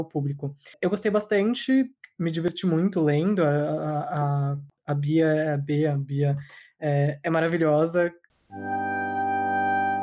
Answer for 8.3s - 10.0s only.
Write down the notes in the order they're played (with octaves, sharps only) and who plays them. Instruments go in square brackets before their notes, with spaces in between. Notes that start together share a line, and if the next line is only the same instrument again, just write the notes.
[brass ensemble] G2 G3 B3 D#4 G5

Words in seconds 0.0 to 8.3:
público. Eu gostei bastante, me diverti muito lendo. A, a, a, a Bia, a Bia, a Bia é, é maravilhosa